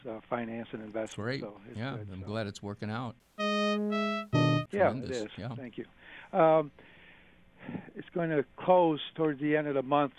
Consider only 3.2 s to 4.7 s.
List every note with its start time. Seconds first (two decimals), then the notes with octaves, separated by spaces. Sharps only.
3.39 G#3 D#5
3.91 E5
4.33 G1 B2 D#3 D4 D#5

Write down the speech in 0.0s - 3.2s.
as uh, finance and investment. great. So it's yeah, good, I'm so. glad it's working out.